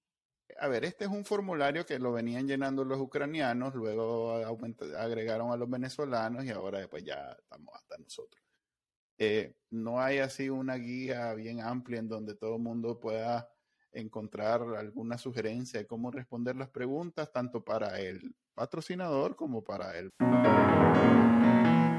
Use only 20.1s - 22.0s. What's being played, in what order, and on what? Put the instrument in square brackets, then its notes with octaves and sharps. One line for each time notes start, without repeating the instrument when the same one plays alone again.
[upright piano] B2 [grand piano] F#3
[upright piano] B2
[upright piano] G#2 [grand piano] C#4 E4 A#4 C#5
[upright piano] F#2
[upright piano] F#2 [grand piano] E3
[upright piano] E2
[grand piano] G#3 C#4
[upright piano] A#2
[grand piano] E2
B2 F#3
E3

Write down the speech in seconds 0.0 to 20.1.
A ver, este es un formulario que lo venían llenando los ucranianos, luego agregaron a los venezolanos y ahora después ya estamos hasta nosotros. Eh, no hay así una guía bien amplia en donde todo el mundo pueda encontrar alguna sugerencia de cómo responder las preguntas, tanto para el patrocinador como para el